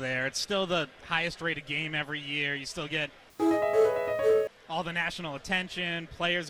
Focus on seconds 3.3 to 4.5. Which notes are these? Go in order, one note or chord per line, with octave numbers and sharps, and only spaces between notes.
E4 G#4
D#5
E5
A4 C#5
B4
E5
D#5
C#5
A4
C#5